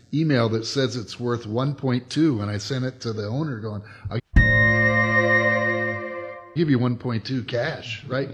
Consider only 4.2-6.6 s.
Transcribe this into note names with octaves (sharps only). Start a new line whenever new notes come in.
A2 F4 C5 D5 A#6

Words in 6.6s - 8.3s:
give you 1.2 cash, right?